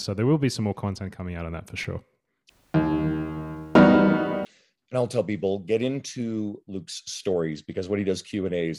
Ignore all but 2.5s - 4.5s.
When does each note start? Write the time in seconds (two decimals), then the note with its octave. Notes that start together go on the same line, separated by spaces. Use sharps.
2.74 D#2
3.75 G3 B3 D#4 F#4 F6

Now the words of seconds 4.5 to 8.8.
and I'll tell people get into Luke's stories because when he does Q and A's,